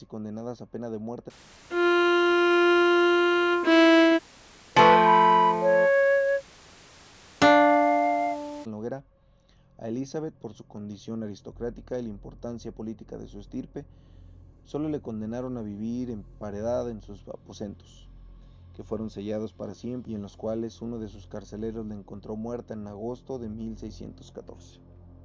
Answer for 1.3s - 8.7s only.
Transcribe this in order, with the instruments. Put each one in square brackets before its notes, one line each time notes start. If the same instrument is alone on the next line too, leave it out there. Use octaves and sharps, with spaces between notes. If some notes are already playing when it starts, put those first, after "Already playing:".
[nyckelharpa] F4
E4
[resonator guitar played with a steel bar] F3 A3 [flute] B4
[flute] B5
C#5
[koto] D4 [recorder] F5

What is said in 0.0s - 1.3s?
y condenadas a pena de muerte